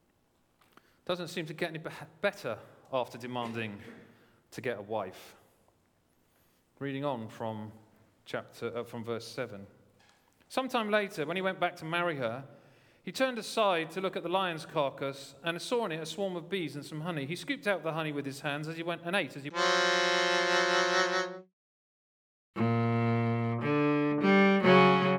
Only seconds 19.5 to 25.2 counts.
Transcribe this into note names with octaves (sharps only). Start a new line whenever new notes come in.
F3 F#3
A#2
D3
G3
C#3 F#3 C#4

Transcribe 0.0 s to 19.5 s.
doesn't seem to get any better after demanding to get a wife. Reading on from chapter uh, from verse 7. Sometime later, when he went back to marry her, he turned aside to look at the lion's carcass and saw in it a swarm of bees and some honey. He scooped out the honey with his hands as he went and ate as he